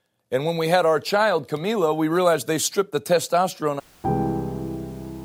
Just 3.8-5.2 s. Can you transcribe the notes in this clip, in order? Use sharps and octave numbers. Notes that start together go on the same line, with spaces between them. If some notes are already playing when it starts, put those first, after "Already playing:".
C2 C3 E3 G#3 G5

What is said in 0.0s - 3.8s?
And when we had our child, Camila, we realized they stripped the testosterone